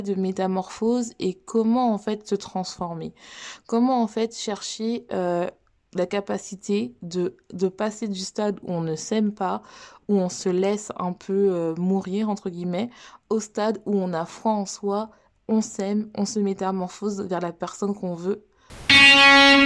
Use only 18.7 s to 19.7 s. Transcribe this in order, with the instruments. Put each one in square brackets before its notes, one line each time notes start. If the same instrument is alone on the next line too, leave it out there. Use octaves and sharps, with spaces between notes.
[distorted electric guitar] C#4